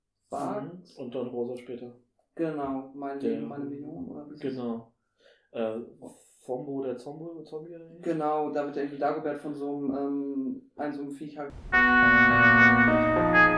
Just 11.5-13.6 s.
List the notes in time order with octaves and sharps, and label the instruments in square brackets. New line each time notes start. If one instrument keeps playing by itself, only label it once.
[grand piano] B3 [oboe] F#4
[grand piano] A#2
A#2
B3
D#4
F3
[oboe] G#4